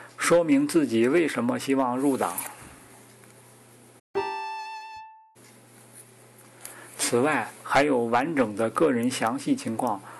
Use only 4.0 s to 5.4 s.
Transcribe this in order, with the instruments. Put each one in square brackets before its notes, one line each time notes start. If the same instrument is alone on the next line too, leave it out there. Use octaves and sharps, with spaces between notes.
[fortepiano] G4 A#5 [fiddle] A5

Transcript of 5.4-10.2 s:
此外，还有完整的个人详细情况，